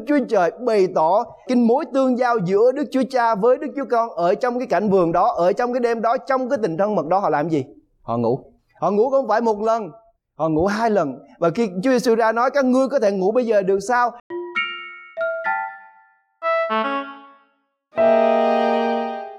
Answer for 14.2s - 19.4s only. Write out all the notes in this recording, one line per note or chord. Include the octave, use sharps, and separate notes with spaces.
F4
E6 F6 A#6 C#7 D7 F7
E5 F6
G5 A5 F6 A6 B6
E5
A3
C#4
A#3 G4 G#4 D#5 E5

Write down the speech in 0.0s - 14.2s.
Chúa Trời bày tỏ cái mối tương giao giữa Đức Chúa Cha với Đức Chúa Con ở trong cái cảnh vườn đó, ở trong cái đêm đó, trong cái tình thân mật đó, họ làm gì? Họ ngủ. Họ ngủ không phải một lần, Họ ngủ hai lần. Và khi Chúa Giêsu ra nói, các ngươi có thể ngủ bây giờ được sao?